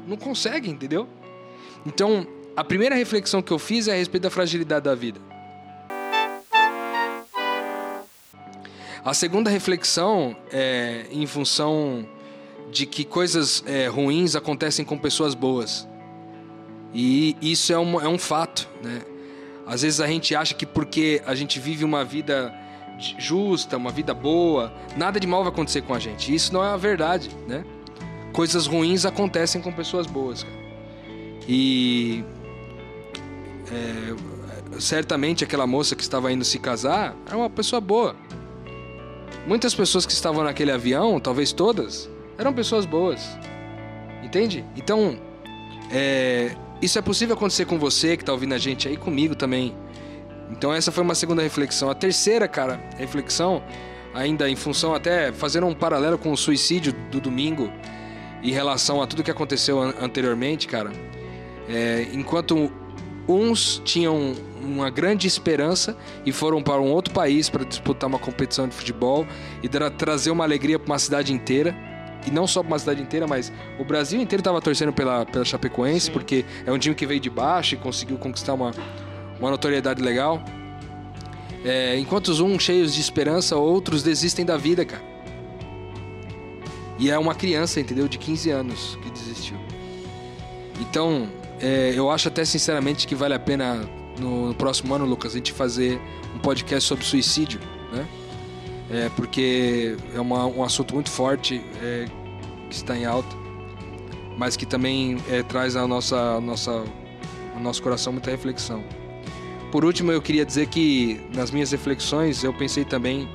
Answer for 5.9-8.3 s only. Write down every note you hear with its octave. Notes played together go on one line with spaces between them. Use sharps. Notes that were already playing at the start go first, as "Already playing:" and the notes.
Already playing: B3 D4 G4
A4 A5
A#3 C#4 F4 A4 A5
A#4 A#5
G#3 B3 D4 G4 B4 B5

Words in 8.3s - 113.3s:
A segunda reflexão é em função de que coisas é, ruins acontecem com pessoas boas. E isso é um, é um fato, né? Às vezes a gente acha que porque a gente vive uma vida justa, uma vida boa, nada de mal vai acontecer com a gente. Isso não é a verdade, né? Coisas ruins acontecem com pessoas boas. Cara. E é, certamente aquela moça que estava indo se casar era uma pessoa boa. Muitas pessoas que estavam naquele avião, talvez todas, eram pessoas boas. Entende? Então, é, isso é possível acontecer com você que está ouvindo a gente aí, comigo também. Então, essa foi uma segunda reflexão. A terceira, cara, reflexão, ainda em função até fazendo um paralelo com o suicídio do domingo, em relação a tudo que aconteceu anteriormente, cara. É, enquanto uns tinham uma grande esperança e foram para um outro país para disputar uma competição de futebol e trazer uma alegria para uma cidade inteira. E não só para uma cidade inteira, mas o Brasil inteiro estava torcendo pela, pela Chapecoense, Sim. porque é um time que veio de baixo e conseguiu conquistar uma, uma notoriedade legal. É, enquanto uns cheios de esperança, outros desistem da vida, cara. E é uma criança, entendeu? De 15 anos que desistiu. Então, é, eu acho até sinceramente que vale a pena no, no, próximo ano, Lucas, a gente fazer um podcast sobre suicídio, né? É, porque é uma, um assunto muito forte é, que está em alta, mas que também é, traz a nossa, a nossa, ao nosso coração muita reflexão. Por último, eu queria dizer que nas minhas reflexões eu pensei também